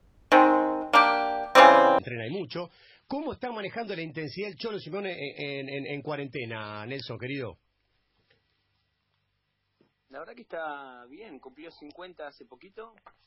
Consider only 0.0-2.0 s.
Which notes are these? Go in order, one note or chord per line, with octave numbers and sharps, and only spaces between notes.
D#3 G#3 C4
A#3 D4 G4
C#3 E3 G3 C4